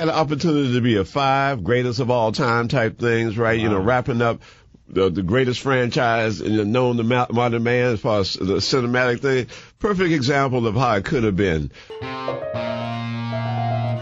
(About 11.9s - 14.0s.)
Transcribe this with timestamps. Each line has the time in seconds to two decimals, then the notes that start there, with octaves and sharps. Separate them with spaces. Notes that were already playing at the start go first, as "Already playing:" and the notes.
Already playing: A4
12.02 C3
12.28 C#5
12.42 D#5
12.54 A#2 D#5
12.67 E5
12.81 F5
13.32 E5
13.46 F#5
13.58 F5
13.71 E5
13.84 D#5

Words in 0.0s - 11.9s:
an opportunity to be a five, greatest of all time type things, right? You know, wrapping up the, the greatest franchise in the known to modern man as far as the cinematic thing. Perfect example of how it could have been.